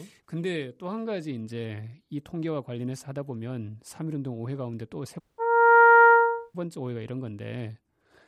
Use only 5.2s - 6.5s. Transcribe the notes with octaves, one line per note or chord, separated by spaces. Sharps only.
A#4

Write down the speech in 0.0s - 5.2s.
근데 또 한 가지 이제 이 통계와 관련해서 하다 보면 3.1운동 오해 가운데 또 세